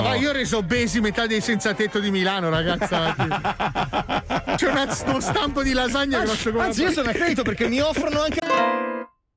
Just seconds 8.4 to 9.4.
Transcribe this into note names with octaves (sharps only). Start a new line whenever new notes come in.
A#3 B3 D4 E4 C5